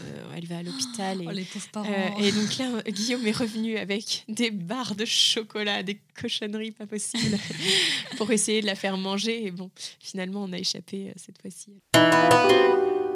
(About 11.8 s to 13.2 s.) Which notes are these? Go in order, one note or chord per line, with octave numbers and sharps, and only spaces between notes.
E3 D#4
B3
F4
B3
G4
C4 F#4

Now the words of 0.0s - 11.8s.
elle va à l'hôpital. Et, oh, les pauvres parents. et donc là Guillaume est revenu avec des barres de chocolat, des cochonneries pas possibles pour essayer de la faire manger et bon finalement on a échappé cette fois-ci à